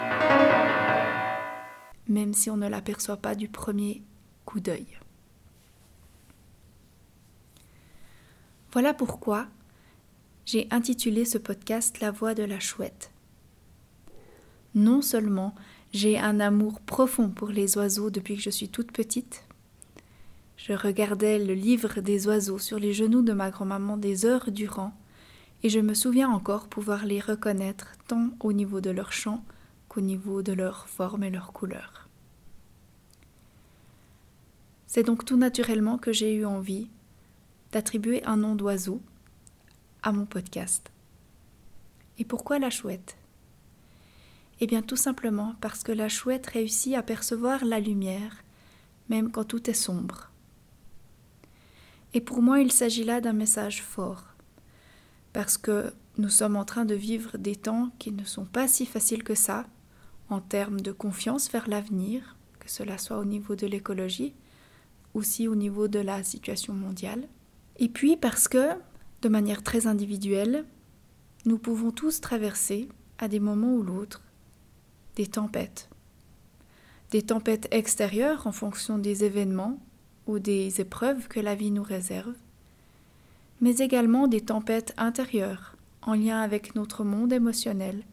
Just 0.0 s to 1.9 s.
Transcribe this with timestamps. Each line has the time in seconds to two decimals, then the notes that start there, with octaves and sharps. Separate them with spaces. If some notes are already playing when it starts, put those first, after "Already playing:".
Already playing: A#1
0.11 G#2
0.20 D#4
0.30 G#2 C#4
0.39 D#4
0.50 A#1
0.69 G#2
0.88 A#1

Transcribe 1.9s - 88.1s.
même si on ne l'aperçoit pas du premier coup d'œil. Voilà pourquoi j'ai intitulé ce podcast La voix de la chouette. Non seulement j'ai un amour profond pour les oiseaux depuis que je suis toute petite, je regardais le livre des oiseaux sur les genoux de ma grand-maman des heures durant, et je me souviens encore pouvoir les reconnaître tant au niveau de leur chant qu'au niveau de leur forme et leur couleur. C'est donc tout naturellement que j'ai eu envie d'attribuer un nom d'oiseau à mon podcast. Et pourquoi la chouette? Eh bien tout simplement parce que la chouette réussit à percevoir la lumière, même quand tout est sombre. Et pour moi, il s'agit là d'un message fort, parce que nous sommes en train de vivre des temps qui ne sont pas si faciles que ça, en termes de confiance vers l'avenir, que cela soit au niveau de l'écologie, aussi au niveau de la situation mondiale. Et puis parce que, de manière très individuelle, nous pouvons tous traverser, à des moments ou l'autre, des tempêtes. Des tempêtes extérieures en fonction des événements ou des épreuves que la vie nous réserve, mais également des tempêtes intérieures en lien avec notre monde émotionnel